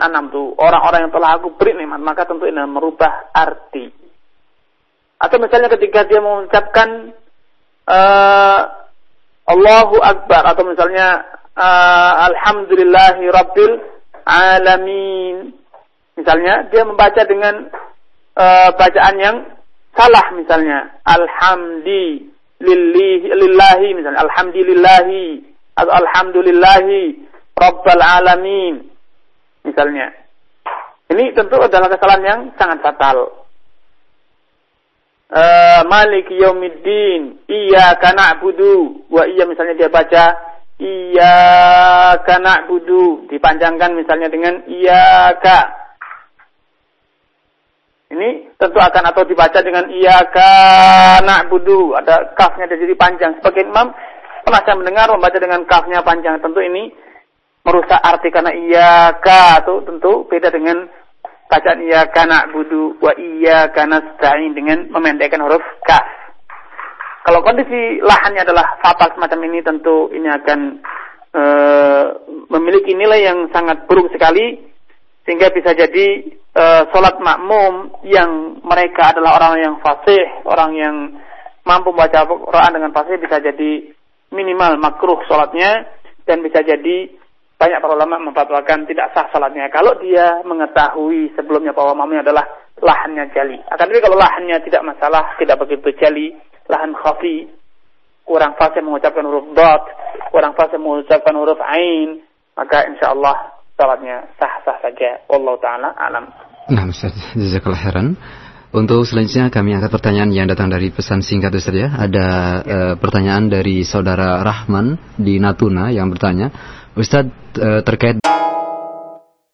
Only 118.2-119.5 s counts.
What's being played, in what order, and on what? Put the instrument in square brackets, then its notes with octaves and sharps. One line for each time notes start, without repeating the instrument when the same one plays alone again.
[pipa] D#3 E3 G3 G#4